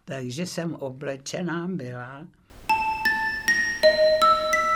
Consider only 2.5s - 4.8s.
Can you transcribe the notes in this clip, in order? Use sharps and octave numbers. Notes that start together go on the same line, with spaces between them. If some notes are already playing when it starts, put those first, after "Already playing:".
A5
A6
A#6
D#5
E6
B6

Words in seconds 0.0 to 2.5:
Takže jsem oblečená byla